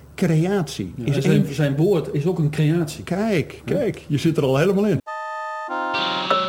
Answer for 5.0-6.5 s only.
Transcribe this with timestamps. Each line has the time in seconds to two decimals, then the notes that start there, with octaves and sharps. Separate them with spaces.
5.07 D#5 A5
5.69 C4 D#4 F4
5.94 F#3 G4
6.30 C#5 E6